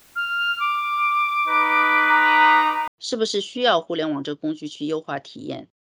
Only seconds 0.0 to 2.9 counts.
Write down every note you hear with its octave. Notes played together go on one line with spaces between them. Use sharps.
F6
D6
D#4 B4
A#5